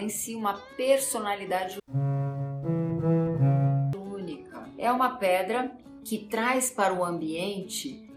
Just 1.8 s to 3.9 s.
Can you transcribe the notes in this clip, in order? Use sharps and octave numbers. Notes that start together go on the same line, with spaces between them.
C#3
E3
E3
C#3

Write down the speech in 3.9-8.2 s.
única. É uma pedra que traz para o ambiente